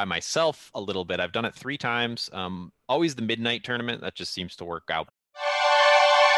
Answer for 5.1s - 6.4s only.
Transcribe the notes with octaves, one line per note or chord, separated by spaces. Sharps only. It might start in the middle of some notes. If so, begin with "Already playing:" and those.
D5 F#5 G5 A5 C6 C#6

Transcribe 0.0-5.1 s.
myself a little bit. I've done it three times. Um, always the midnight tournament. That just seems to work out